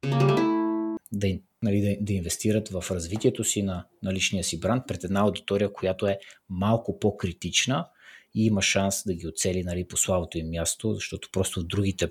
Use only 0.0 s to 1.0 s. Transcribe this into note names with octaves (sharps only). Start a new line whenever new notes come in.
C#3
A#3
G3
A3
E4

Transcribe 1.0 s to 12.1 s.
да, нали, да, да инвестират в развитието си на, на личния си бранд пред една аудитория, която е малко по-критична и има шанс да ги оцели нали, по слабото им място, защото просто в другите